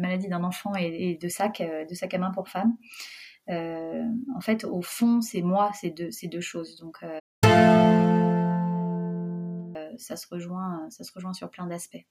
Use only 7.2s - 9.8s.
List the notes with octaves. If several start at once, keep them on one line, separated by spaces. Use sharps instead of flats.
F3 A3 A4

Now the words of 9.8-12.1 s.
ça se rejoint, ça se rejoint sur plein d'aspects.